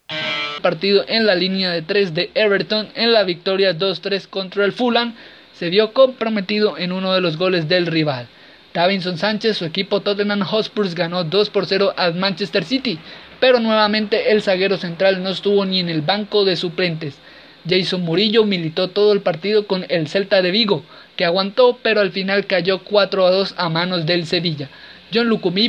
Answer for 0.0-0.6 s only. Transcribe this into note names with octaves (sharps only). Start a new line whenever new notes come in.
D#3
D3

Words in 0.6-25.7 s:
partido en la línea de 3 de Everton en la victoria 2-3 contra el Fulham se vio comprometido en uno de los goles del rival. Davinson Sánchez, su equipo Tottenham Hotspur ganó 2 por 0 al Manchester City, pero nuevamente el zaguero central no estuvo ni en el banco de suplentes. Jason Murillo militó todo el partido con el Celta de Vigo, que aguantó pero al final cayó 4 a 2 a manos del Sevilla. John Lucumí